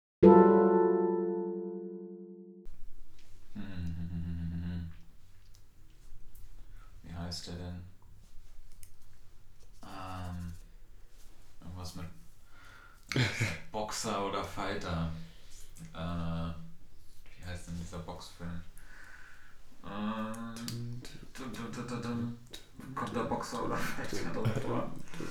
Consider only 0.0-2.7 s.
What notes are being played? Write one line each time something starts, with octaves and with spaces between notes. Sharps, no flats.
F#3 G3 F4 A4 B4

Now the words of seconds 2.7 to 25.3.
Hm, Wie heißt der denn? Ähm. Irgendwas mit Boxer oder Fighter. Äh, wie heißt denn dieser Boxfilm? Ähm. Kommt der Boxer oder Fighter drin vor?